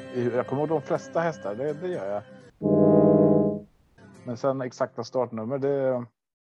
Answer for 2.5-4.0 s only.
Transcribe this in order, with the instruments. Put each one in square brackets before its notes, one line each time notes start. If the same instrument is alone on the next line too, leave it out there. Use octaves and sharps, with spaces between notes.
[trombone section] G2 D#3 E3 G#3